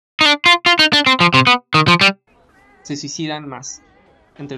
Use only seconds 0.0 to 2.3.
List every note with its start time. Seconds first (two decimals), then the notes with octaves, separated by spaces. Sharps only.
0.21 D#4
0.26 D4
0.46 F4
0.66 F4
0.79 D#4
0.93 D4
1.06 C4
1.20 F3
1.34 C3
1.47 B3
1.74 D#3
1.88 F3
2.01 G3